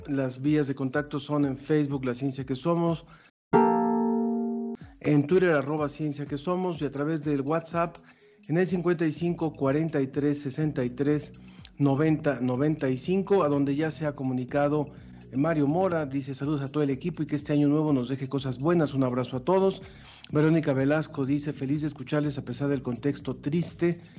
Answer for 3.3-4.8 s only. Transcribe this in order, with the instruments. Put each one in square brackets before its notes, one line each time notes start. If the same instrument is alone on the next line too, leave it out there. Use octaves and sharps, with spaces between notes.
[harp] A#3 G4 A4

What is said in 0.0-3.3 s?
Las vías de contacto son en Facebook, La Ciencia que Somos,